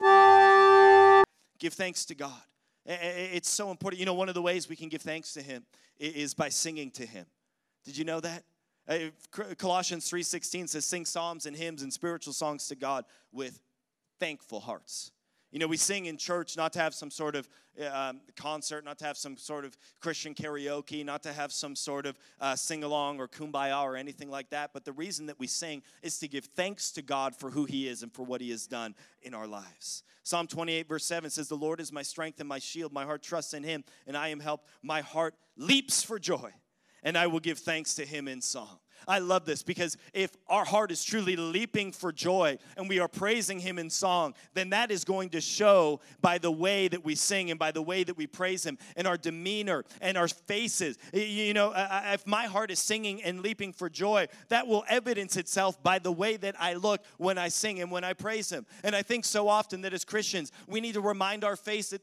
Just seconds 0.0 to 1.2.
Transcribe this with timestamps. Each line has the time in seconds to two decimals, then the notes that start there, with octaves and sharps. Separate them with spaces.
0.02 G4 A5